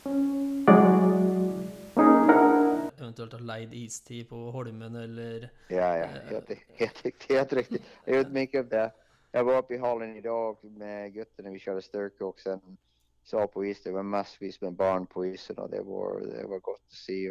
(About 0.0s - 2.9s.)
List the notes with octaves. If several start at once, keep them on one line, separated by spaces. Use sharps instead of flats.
C#4
F#3 G#3 E4 F#4 D5
A#3 C#4 D#4 G#4 A#4
D4 E4 A#4 F#5